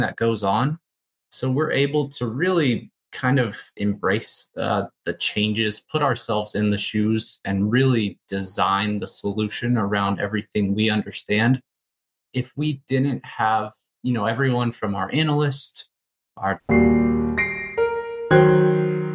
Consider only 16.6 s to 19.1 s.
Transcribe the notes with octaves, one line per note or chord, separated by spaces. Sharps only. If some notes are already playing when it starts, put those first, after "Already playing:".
D#2 A#2 G3 F#4 C7
A#6 C7 D7
A#4
D#3 F#3 C5 G5 F#6 G#6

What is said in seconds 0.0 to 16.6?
that goes on. So we're able to really kind of embrace uh, the changes, put ourselves in the shoes, and really design the solution around everything we understand. If we didn't have, you know, everyone from our analyst our